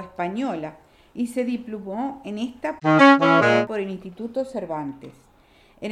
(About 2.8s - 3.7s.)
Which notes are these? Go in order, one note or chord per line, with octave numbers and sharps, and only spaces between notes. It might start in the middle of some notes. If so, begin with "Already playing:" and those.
D#3
C#4
E3 C#4
A#2 G#3